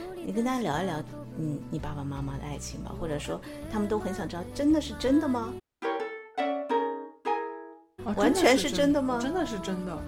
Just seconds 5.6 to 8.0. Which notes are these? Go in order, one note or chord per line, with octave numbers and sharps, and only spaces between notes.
E4 G4 A#4 C#5
A4
C#4 D5 E5 F#5
C#4 D#4 G#4 A#4
E4 G#4 A#4 G#5